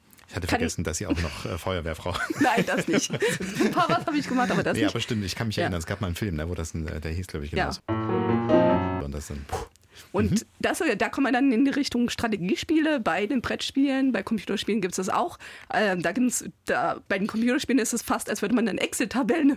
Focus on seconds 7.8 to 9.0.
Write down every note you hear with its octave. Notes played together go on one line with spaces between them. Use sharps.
A2
F#3 A#3
A#2
F3 C4 D#4
F#2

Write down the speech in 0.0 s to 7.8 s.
ich hatte vergessen, dass Sie auch noch äh, Feuerwehrfrau. Nein, das nicht. Ein paar was habe ich gemacht, aber das nee, nicht. Ja, aber stimmt, ich kann mich ja. erinnern, es gab mal einen Film, ne, wo das, ein, äh, der hieß, glaube ich, genauso.